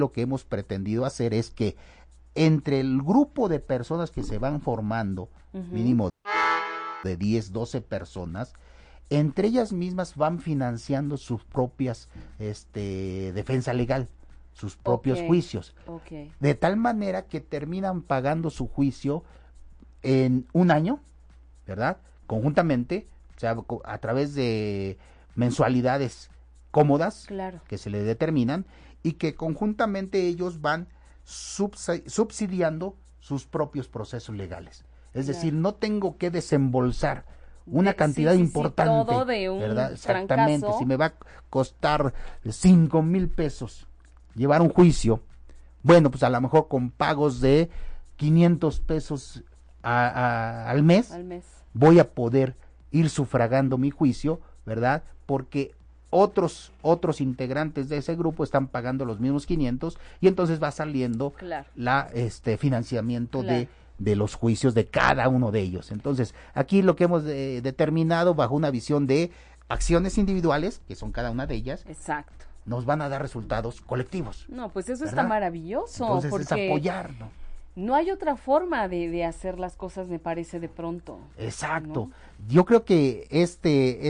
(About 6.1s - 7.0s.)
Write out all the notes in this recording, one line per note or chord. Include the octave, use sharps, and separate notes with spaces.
E3 G#3 A4